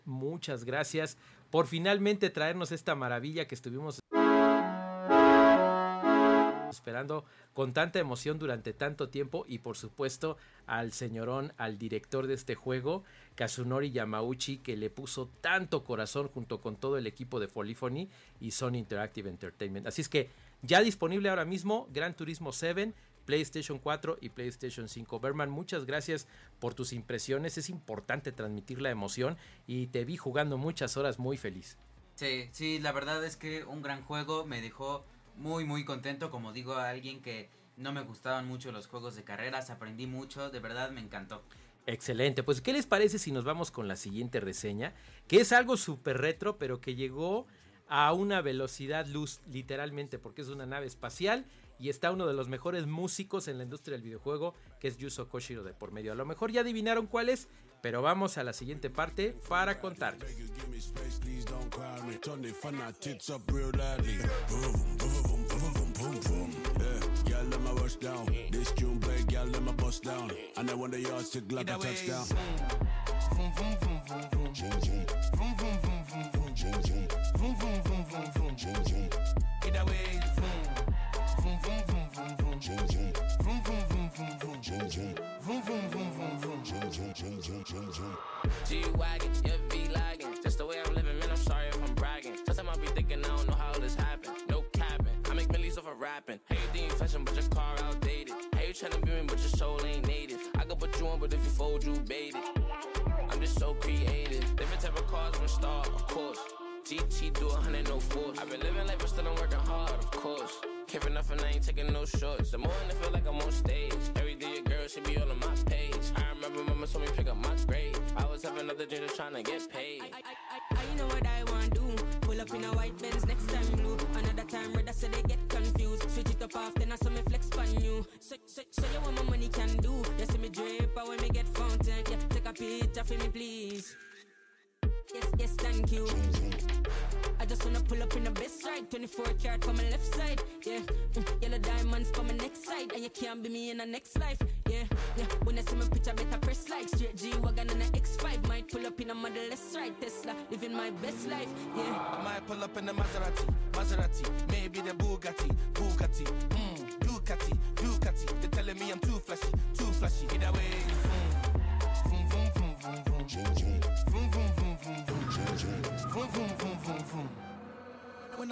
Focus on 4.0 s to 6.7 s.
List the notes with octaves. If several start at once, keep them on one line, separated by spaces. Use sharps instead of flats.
A3 C#4 E4 G#4
F#3
A3 C#4 E4 G#4
F#3
A3 C#4 E4 G#4
D3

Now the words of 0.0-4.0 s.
muchas gracias por finalmente traernos esta maravilla que estuvimos